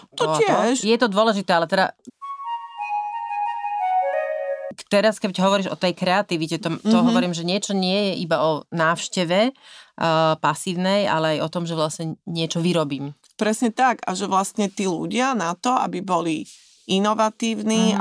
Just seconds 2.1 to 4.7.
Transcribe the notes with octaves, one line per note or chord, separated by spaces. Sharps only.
C#6
A#5
G#5
A#5
G#5
A#5
G#5
F#5
C#5
D#5
C#5